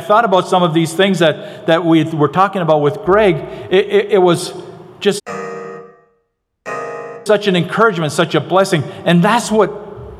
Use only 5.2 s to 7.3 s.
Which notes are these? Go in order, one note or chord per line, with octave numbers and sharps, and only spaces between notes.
A1 G2 D#3 G3
C#2 C3 D#3 G#3